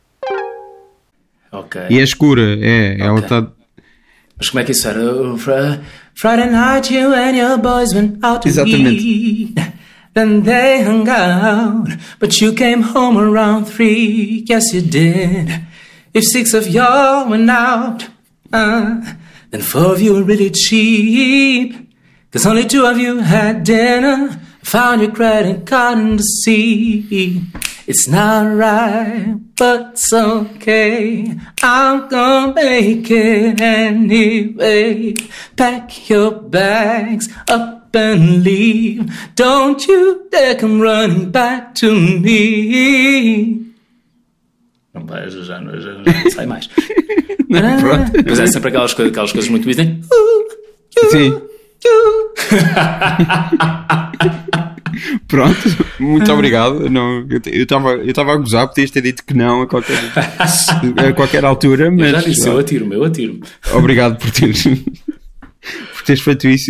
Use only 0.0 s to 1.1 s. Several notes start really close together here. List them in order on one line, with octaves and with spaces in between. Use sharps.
C5 G5 G4 A#4 G#5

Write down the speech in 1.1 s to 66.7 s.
Ok. E é escura. É, okay. ela está. Mas como é que isso era? Friday night you and your boys went out to Exatamente. eat. Then they hung out, but you came home around three. Yes, you did. If six of y'all went out, uh, then four of you were really cheap. Cause only two of you had dinner. Found your credit card in the sea. It's not right, but it's okay. I'm gonna make it anyway. Pack your bags up and leave. Don't you dare come running back to me. Não, pá, já, já, já, já não sai mais. não, mas é sempre aquelas, aquelas coisas muito bizarras. Sim. Pronto, muito obrigado. Não, eu estava eu estava a gozar, podias ter dito que não a qualquer, a qualquer altura, mas. Eu já disse, eu atiro-me, eu atiro-me. Obrigado por teres, por teres feito isso.